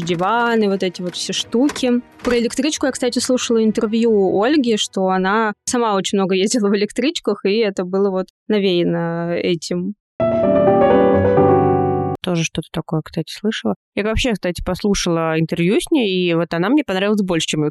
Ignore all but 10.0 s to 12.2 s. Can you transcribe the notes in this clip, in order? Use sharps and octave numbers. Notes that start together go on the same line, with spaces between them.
A#2 E5
E5
G3 C#4 D5
D5
A#2 G4
C#5
G3 C#4 B4
G2 C#5
B4
D3 F#3 C#4 G4
F#4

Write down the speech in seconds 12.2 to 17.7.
Тоже что-то такое, кстати, слышала. Я вообще, кстати, послушала интервью с ней, и вот она мне понравилась больше, чем ее